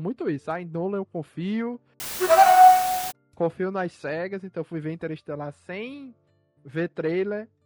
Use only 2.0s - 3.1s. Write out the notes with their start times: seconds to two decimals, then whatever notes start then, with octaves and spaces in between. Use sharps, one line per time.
2.20 F#4
2.28 E5
2.36 G5
2.44 F#5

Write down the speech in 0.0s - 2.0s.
muito isso. Ah, em Nolan eu confio,